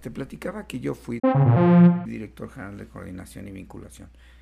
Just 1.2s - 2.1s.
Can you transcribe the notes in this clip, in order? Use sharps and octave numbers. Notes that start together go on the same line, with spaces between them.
C4
C#3
A#2
F3